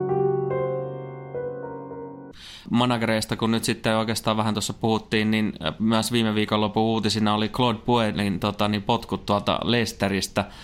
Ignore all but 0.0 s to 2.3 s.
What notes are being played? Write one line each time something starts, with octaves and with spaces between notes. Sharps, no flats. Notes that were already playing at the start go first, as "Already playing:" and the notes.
Already playing: C#2 C#3 F#3 F#4
G4
C5
B4
A#4
A#4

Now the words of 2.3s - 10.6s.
managereista, kun nyt sitten oikeastaan vähän tuossa puhuttiin, niin myös viime viikonlopun uutisina oli Claude Puelin tota, niin potkut tuolta Leicesteristä.